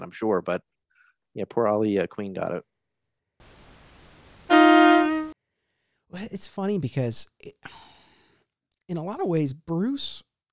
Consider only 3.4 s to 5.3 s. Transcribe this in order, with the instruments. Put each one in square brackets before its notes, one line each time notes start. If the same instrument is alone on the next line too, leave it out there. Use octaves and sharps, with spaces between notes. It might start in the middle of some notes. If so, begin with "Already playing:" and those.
[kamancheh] D#4 [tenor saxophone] F4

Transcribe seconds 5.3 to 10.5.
Well, it's funny because it, in a lot of ways, Bruce,